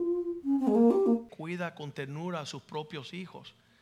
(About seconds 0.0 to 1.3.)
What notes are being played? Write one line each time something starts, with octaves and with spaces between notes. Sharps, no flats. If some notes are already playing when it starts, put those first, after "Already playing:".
Already playing: F4
C#4
C4
G#3
A#3
G4
A#3